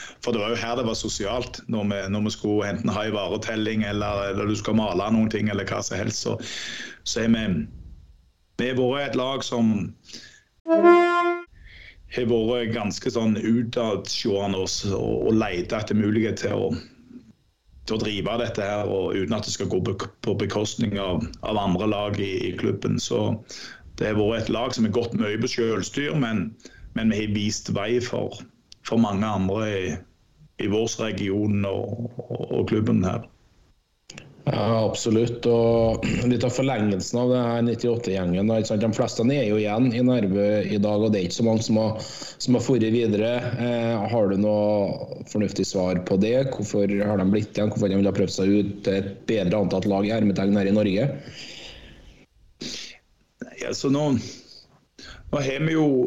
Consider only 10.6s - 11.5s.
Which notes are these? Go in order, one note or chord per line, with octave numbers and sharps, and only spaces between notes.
E4
G#3
F4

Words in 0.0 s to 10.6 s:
for det var jo her det var sosialt, når vi, når vi skulle enten ha en varetelling eller, eller, du skal male noen ting eller hva som helst. Så, så er vi Vi har vært et lag som